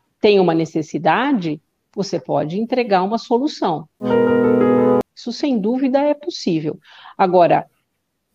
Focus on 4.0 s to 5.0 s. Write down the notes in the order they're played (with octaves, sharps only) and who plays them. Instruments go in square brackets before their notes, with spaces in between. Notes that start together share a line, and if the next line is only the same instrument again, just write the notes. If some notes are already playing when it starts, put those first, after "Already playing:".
Already playing: [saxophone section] B2 G#3 B3
[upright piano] A#4
A#4
A4
G#4
A4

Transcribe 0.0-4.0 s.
tem uma necessidade, você pode entregar uma solução.